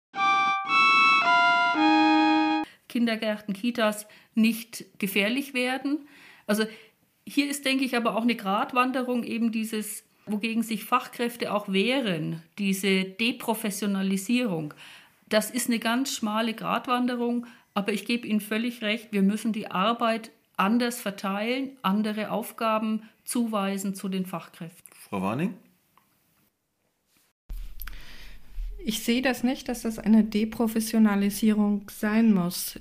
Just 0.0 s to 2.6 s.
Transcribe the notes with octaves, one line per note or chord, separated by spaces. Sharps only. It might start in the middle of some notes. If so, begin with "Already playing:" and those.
G5 D6
C#6 E6
F5 B5
D#4 G#5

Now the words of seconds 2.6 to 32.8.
Kindergärten, Kitas nicht gefährlich werden. Also hier ist, denke ich, aber auch eine Gratwanderung eben dieses, wogegen sich Fachkräfte auch wehren, diese Deprofessionalisierung. Das ist eine ganz schmale Gratwanderung, aber ich gebe Ihnen völlig recht, wir müssen die Arbeit anders verteilen, andere Aufgaben zuweisen zu den Fachkräften. Frau Warning? Ich sehe das nicht, dass das eine Deprofessionalisierung sein muss.